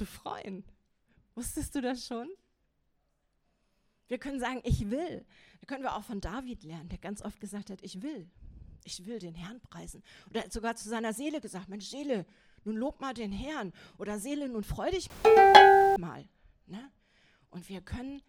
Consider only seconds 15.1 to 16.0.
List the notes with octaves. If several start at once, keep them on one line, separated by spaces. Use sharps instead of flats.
A4 G#5
G4
G4 F#5 G#5